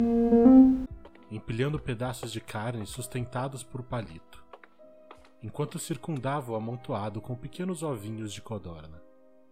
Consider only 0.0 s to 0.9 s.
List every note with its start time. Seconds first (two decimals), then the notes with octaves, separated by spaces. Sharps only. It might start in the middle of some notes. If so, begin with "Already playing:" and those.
Already playing: A#3
0.31 A#3
0.45 C4